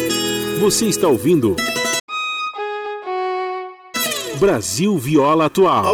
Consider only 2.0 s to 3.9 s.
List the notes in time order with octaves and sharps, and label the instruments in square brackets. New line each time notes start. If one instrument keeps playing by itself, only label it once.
[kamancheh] D#6
G#4
F#4